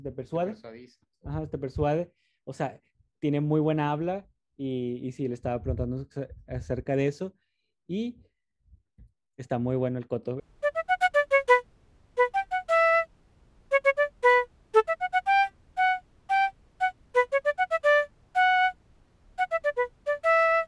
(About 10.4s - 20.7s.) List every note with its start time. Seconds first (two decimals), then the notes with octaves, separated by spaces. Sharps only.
10.63 D5
10.75 E5
10.89 F#5
11.01 F#5
11.14 D5
11.31 C#5
11.48 B4
12.18 B4
12.34 G5
12.51 F#5
12.69 E5
13.72 C#5
13.85 C#5
13.97 D5
14.23 B4
14.74 A4
14.88 E5
15.01 F#5
15.13 F#5
15.26 G5
15.77 F#5
16.30 G5
16.81 F#5
17.15 B4
17.32 C#5
17.45 D5
17.58 F#5
17.71 E5
17.84 D5
18.35 F#5
19.38 F#5
19.51 E5
19.64 D5
19.77 B4
20.07 D5
20.24 E5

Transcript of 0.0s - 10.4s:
¿Te persuade? Te persuadice. Ajá, te persuade, o sea, tiene muy buena habla y, y sí, le estaba preguntando acerca de eso y está muy bueno el coto.